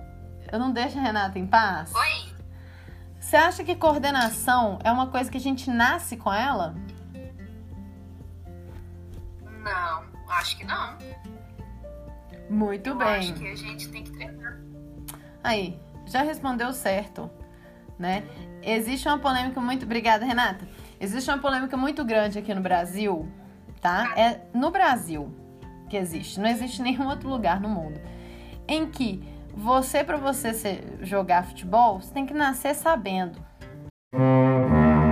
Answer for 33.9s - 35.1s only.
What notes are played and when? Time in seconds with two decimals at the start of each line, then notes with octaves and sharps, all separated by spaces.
34.14 C3
34.67 D#2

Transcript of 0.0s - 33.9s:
Eu não deixo a Renata em paz. Oi? Você acha que coordenação é uma coisa que a gente nasce com ela? Não, acho que não. Muito Eu bem. acho que a gente tem que treinar. Aí, já respondeu certo, né? Existe uma polêmica muito. Obrigada, Renata. Existe uma polêmica muito grande aqui no Brasil, tá? É no Brasil que existe, não existe nenhum outro lugar no mundo. Em que você, para você ser- jogar futebol, você tem que nascer sabendo.